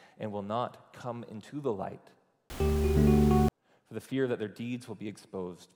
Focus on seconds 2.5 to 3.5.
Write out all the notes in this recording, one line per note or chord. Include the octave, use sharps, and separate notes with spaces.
D2 G4
F#4
D3 A3 D4
F#4
F#4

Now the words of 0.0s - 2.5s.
and will not come into the light